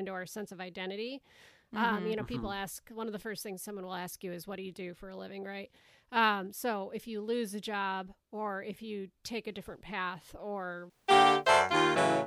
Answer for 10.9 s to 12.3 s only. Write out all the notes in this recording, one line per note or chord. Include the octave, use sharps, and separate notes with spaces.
D3 A#3 G4
F#2 A4 C5 D5 E5
D#2 F4
A2 C#3 E3 F#3